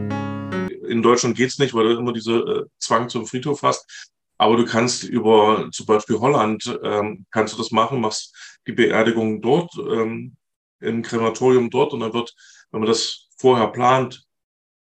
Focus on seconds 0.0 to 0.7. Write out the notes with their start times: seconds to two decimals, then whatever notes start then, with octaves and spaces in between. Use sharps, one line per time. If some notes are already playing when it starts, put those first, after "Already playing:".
Already playing: G#2 C#3
0.10 C#4
0.52 F#3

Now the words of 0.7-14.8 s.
in Deutschland geht's nicht, weil du immer diese äh, Zwang zum Friedhof hast. Aber du kannst über zum Beispiel Holland, ähm, kannst du das machen, machst die Beerdigung dort, ähm, im Krematorium dort und dann wird, wenn man das vorher plant,